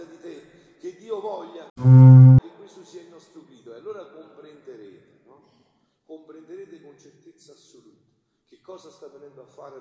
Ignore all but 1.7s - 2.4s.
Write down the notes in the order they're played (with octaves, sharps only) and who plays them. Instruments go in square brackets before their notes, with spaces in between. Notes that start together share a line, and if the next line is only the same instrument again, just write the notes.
[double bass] C3